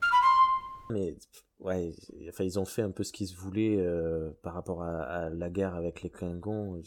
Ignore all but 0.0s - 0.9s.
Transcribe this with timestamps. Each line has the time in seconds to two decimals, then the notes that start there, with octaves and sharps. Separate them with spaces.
0.02 F6
0.12 B5
0.21 C6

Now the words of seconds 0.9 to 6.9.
mais ouais, enfin, ils ont fait un peu ce qu'ils se voulaient euh, par rapport à, la guerre avec les Klingons.